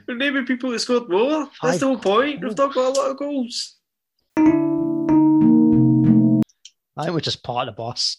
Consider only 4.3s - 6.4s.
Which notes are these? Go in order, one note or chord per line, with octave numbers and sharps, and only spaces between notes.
D#4
D3 D4 E4
F3 A#3
D3 D#4
F3 A#3
C3
F3 A3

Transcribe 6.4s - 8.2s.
I think we're just part of the boss.